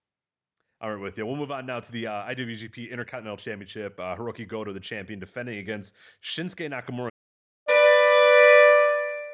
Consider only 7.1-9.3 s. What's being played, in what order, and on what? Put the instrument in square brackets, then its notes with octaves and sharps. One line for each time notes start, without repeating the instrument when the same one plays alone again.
[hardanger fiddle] B4 [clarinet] D5